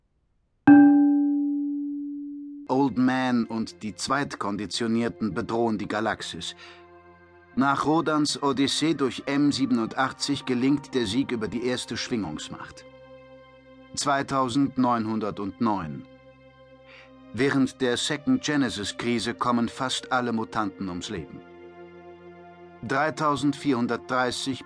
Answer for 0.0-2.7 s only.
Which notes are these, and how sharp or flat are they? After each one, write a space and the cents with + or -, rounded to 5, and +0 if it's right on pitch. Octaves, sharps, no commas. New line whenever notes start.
D4 -35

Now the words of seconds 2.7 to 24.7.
Old Man und die Zweitkonditionierten bedrohen die Galaxis. Nach Rodans Odyssee durch M87 gelingt der Sieg über die erste Schwingungsmacht. 2909 Während der Second Genesis-Krise kommen fast alle Mutanten ums Leben. 3430